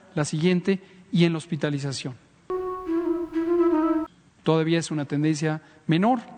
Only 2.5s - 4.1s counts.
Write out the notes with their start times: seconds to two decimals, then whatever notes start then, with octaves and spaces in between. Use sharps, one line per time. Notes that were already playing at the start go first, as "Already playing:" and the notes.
Already playing: F#4
2.87 E4
2.98 F4
3.05 D#4
3.10 E4
3.34 E4
3.46 F4
3.59 E4
3.71 D#4
3.83 E4